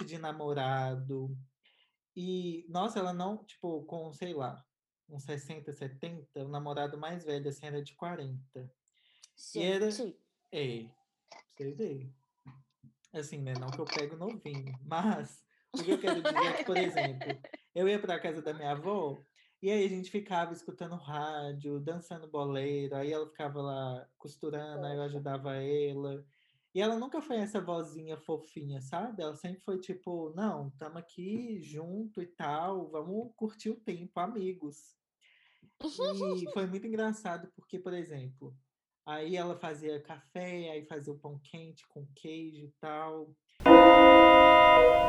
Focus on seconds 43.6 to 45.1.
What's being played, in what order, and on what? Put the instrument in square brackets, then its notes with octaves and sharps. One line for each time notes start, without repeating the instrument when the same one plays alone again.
[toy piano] C#4 E4 C5 [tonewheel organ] B4 D#5 F5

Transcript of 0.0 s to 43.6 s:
de namorado. E, nossa, ela não, tipo, com, sei lá, uns 60, 70, o namorado mais velho, assim, era de 40. E era- Gente, É, você vê. Assim, né? Não que eu pego novinho, mas o que eu quero dizer é que, por exemplo, eu ia para a casa da minha avó e aí a gente ficava escutando rádio, dançando boleiro, aí ela ficava lá costurando, aí eu ajudava ela. E ela nunca foi essa vozinha fofinha, sabe? Ela sempre foi tipo, não, estamos aqui junto e tal, vamos curtir o tempo, amigos. E foi muito engraçado porque, por exemplo, aí ela fazia café, aí fazia o pão quente com queijo e tal.